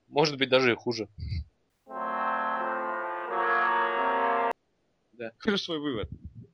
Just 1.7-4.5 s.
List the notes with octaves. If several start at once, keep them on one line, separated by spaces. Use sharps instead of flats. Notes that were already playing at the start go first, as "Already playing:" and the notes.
A#2 F#3 A3 C4
A2 F3
A2 F3 F#3 A#3
C3 F3